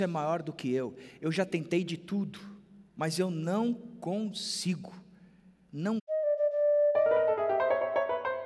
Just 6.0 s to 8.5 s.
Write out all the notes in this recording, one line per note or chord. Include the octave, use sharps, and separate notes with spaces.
D#5
D5
D5
D5
D5 D#5
A#4
B4
A#4
A4
G#4 E5
G4
C5
C#5
C#5
C#5
B4
C5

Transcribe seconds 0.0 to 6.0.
é maior do que eu. Eu já tentei de tudo, mas eu não consigo. Não